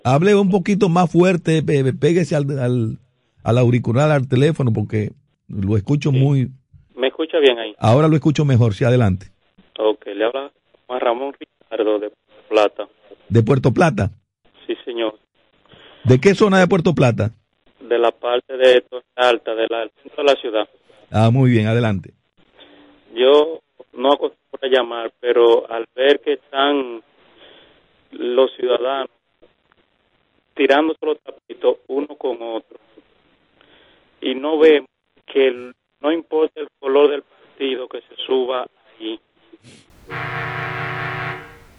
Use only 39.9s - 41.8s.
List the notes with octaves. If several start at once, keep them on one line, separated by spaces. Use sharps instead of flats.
G2 B2 D3 D#3